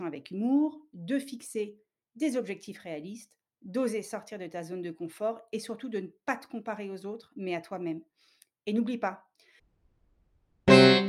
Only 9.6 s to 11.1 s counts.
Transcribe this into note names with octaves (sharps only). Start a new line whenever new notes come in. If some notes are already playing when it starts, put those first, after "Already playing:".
C3 F#3 G3 C5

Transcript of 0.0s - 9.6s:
avec humour, de fixer des objectifs réalistes, d'oser sortir de ta zone de confort et surtout de ne pas te comparer aux autres, mais à toi-même. Et n'oublie pas,